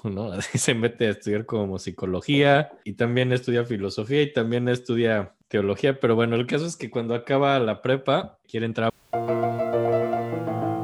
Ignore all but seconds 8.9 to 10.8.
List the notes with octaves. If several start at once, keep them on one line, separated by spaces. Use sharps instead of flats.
A#2 F5
A#2 E5
A#2 F5
A#2 E5
A#2 D5
F5
A#2 E5
A#2
A#2 F5
E3
A2
A2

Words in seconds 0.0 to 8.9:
¿no? Se mete a estudiar como psicología y también estudia filosofía y también estudia teología, pero bueno, el caso es que cuando acaba la prepa quiere entrar a